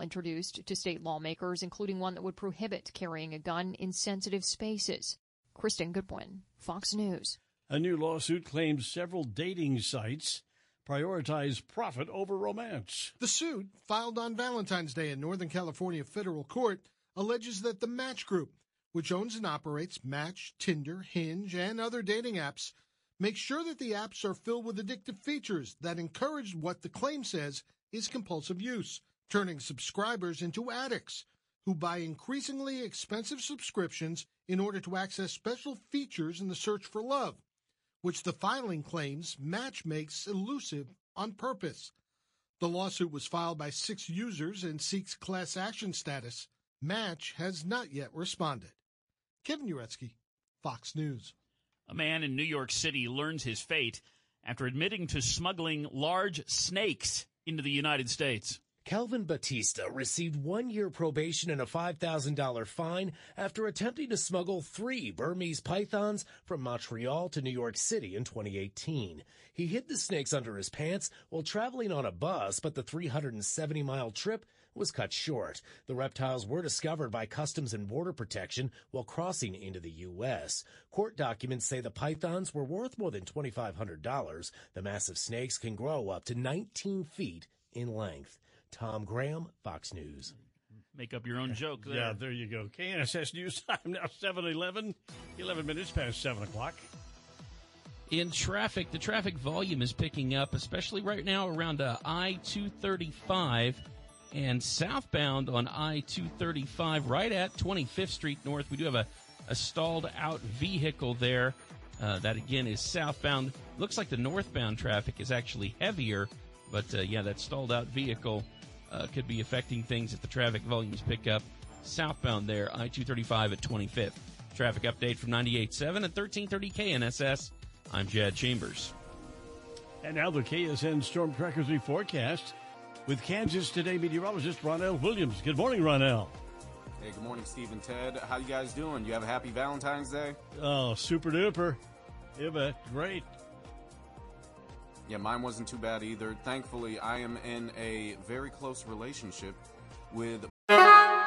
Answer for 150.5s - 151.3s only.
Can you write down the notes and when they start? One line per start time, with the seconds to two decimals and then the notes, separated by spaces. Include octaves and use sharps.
150.69 G#3
150.77 F#4
150.85 G#4